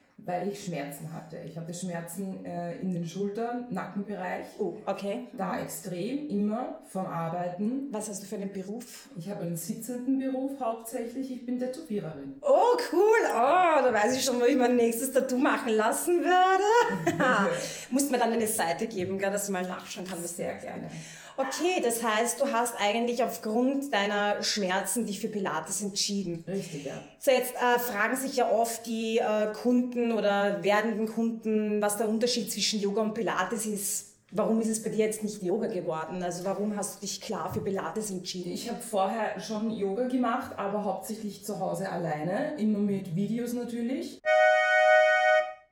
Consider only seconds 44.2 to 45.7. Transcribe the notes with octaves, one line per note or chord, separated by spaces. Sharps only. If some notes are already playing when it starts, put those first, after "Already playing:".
D#5 F#5